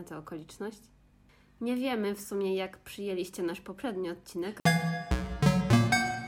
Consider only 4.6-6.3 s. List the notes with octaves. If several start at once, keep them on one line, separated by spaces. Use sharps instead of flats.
E3 F5 G#6
B1
D3 F#3
A#2 A#3
F#5 G6 C#7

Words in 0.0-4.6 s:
na tę okoliczność. Nie wiemy w sumie, jak przyjęliście nasz poprzedni odcinek,